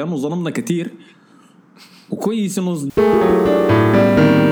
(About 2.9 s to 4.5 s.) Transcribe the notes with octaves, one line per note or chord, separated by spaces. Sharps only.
A3 G#4 A#4
F4 G4
F#3
E4 F#4
D4 E4 F#4
A2
G3 B3 C#4
D#3 A#3 C4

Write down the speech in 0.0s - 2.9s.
لأنه ظلمنا كثير وكويس إنه